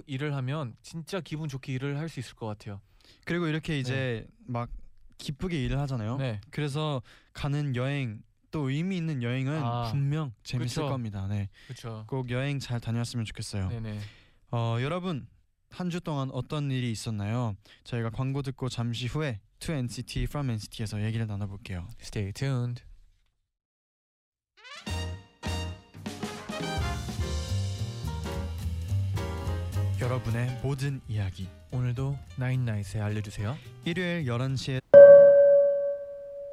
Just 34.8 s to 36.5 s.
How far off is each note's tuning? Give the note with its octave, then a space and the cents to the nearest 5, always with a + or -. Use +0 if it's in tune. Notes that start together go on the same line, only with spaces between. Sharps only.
C#5 +35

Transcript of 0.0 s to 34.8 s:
일을 하면 진짜 기분 좋게 일을 할수 있을 것 같아요. 그리고 이렇게 이제 막 기쁘게 일을 하잖아요. 네. 그래서 가는 여행 또 의미 있는 여행은 아, 분명 재밌을 그쵸. 겁니다. 네, 그쵸. 꼭 여행 잘 다녀왔으면 좋겠어요. 네네. 어, 여러분 한주 동안 어떤 일이 있었나요? 저희가 광고 듣고 잠시 후에 To NCT From NCT에서 얘기를 나눠볼게요. Stay tuned. 여러분의 모든 이야기 오늘도 나인나잇에 알려주세요. 일요일 11시에